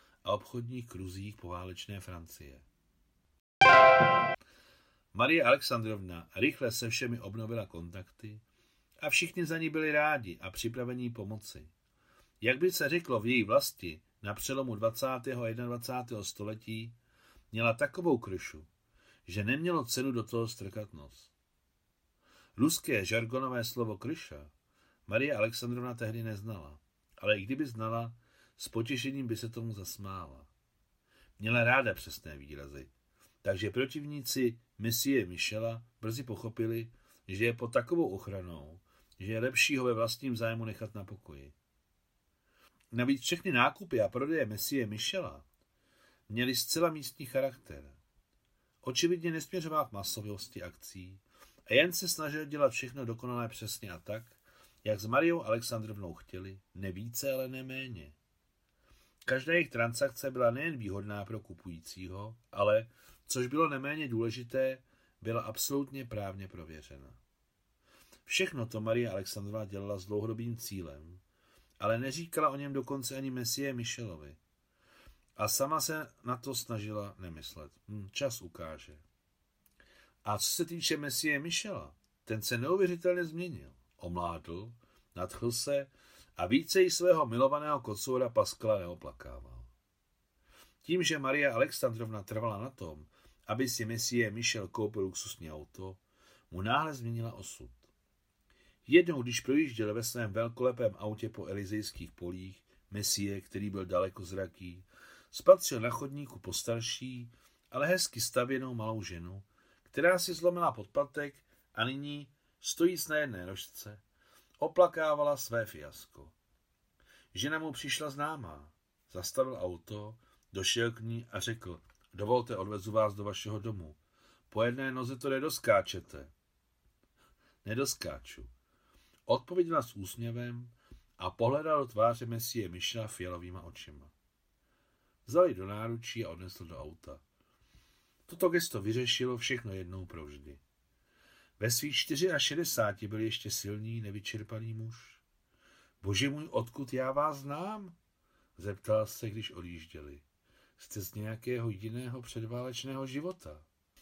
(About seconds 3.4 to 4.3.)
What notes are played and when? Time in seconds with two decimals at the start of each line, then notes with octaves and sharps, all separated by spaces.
3.61 G5
3.65 C5
3.69 F5
3.73 E5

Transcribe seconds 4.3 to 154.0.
Marie Alexandrovna rychle se všemi obnovila kontakty a všichni za ní byli rádi a připravení pomoci. Jak by se řeklo v její vlasti na přelomu 20. a 21. století, měla takovou kryšu, že nemělo cenu do toho strkat nos. Ruské žargonové slovo kryša Marie Alexandrovna tehdy neznala, ale i kdyby znala, s potěšením by se tomu zasmála. Měla ráda přesné výrazy, takže protivníci misie Michela brzy pochopili, že je pod takovou ochranou, že je lepší ho ve vlastním zájmu nechat na pokoji. Navíc všechny nákupy a prodeje misie Michela měly zcela místní charakter. Očividně nesměřoval k masovosti akcí a jen se snažil dělat všechno dokonale přesně a tak, jak s Mariou Alexandrovnou chtěli, ne více, ale ne méně. Každá jejich transakce byla nejen výhodná pro kupujícího, ale, což bylo neméně důležité, byla absolutně právně prověřena. Všechno to Marie Alexandrová dělala s dlouhodobým cílem, ale neříkala o něm dokonce ani Messie Michelovi. A sama se na to snažila nemyslet. Hm, čas ukáže. A co se týče Messie Michela, ten se neuvěřitelně změnil. Omládl, nadchl se a více i svého milovaného kocoura Paskala neoplakával. Tím, že Maria Alexandrovna trvala na tom, aby si Messie Michel koupil luxusní auto, mu náhle změnila osud. Jednou, když projížděl ve svém velkolepém autě po elizejských polích, Messie, který byl daleko zraký, spatřil na chodníku postarší, ale hezky stavěnou malou ženu, která si zlomila podpatek a nyní, stojíc na jedné nožce, oplakávala své fiasko. Žena mu přišla známá. Zastavil auto, došel k ní a řekl, dovolte, odvezu vás do vašeho domu. Po jedné noze to nedoskáčete. Nedoskáču. Odpověděla s úsměvem a pohledal do tváře Messie Miša fialovýma očima. Vzali do náručí a odnesl do auta. Toto gesto vyřešilo všechno jednou provždy. Ve svých 64 byl ještě silný, nevyčerpaný muž. Bože můj, odkud já vás znám? Zeptal se, když odjížděli. Jste z nějakého jiného předválečného života.